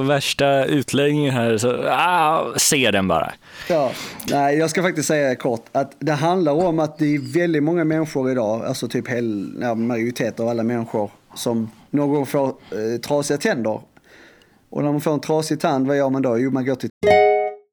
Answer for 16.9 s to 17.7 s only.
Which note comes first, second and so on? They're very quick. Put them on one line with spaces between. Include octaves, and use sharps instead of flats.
G#4 D#5 F#5